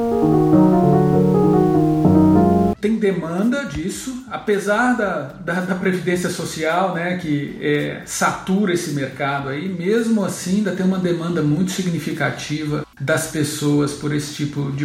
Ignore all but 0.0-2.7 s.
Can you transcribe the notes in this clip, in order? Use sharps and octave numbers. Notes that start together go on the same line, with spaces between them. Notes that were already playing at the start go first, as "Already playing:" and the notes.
Already playing: A#3
G#4
D#3
F#4
F#3 D#4
F4
D3
F#4
F#3 A#4
G#4
D#3
F#4
D#3 F4
F4
F#2
D#4
G#3 F4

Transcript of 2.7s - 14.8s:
Tem demanda disso, apesar da, da, da, previdência social, né, que é, satura esse mercado aí, mesmo assim ainda tem uma demanda muito significativa das pessoas por esse tipo de